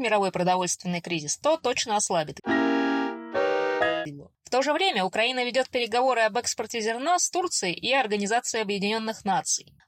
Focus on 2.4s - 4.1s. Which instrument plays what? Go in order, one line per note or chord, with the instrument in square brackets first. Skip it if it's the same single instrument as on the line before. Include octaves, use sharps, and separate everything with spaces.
[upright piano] A#3 E4 A#6 [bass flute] C#4 [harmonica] G4 A#4 G#5
[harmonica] D#4 G4 A#4 [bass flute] B4 [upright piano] C#5
[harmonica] E3 [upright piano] D#5 F5 G#6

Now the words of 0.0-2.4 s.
мировой продовольственный кризис, то точно ослабит